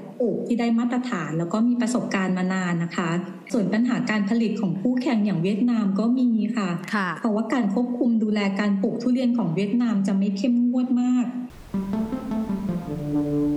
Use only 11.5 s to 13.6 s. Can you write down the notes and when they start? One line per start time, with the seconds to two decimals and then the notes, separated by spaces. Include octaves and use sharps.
11.74 G3
11.93 A3
12.12 C4
12.31 A3
12.49 G3
12.69 F3
12.87 D3
13.15 D3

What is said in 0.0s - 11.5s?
ปลูกที่ได้มาตรฐานแล้วก็มีประสบการณ์มานานนะคะส่วนปัญหาการผลิตของคู่แข่งอย่างเวียดนามก็มีค่ะเพราะว่าการควบคุมดูแลการปลูกทุเรียนของเวียดนามจะไม่เข้มงวดมาก